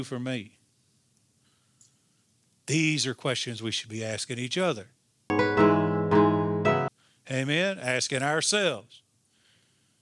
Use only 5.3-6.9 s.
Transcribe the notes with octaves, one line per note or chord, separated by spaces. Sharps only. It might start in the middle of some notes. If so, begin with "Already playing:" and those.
Already playing: G#2 G#3 B3 C#5
B4
G#2 E3 G#3 E5
G#2 E3 G#3
C#3 F#3 B3 E5